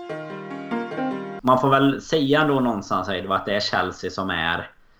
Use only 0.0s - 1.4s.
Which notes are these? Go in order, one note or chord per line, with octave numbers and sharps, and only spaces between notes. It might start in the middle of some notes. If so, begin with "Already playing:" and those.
Already playing: F4
D#3
G3
C#4
A#3 F4
D#3
C4
G3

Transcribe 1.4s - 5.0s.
Man får väl säga ändå någonstans att det är Chelsea som är...